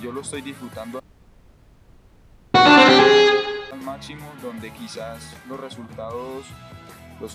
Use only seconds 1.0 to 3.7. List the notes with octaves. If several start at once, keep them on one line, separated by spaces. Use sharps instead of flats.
F#4
D4
C4
G4
G#4